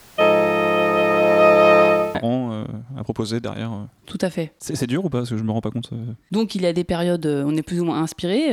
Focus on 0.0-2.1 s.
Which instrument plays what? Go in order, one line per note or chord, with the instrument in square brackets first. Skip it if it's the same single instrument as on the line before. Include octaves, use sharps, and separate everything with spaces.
[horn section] G#2 F3 A4 D#5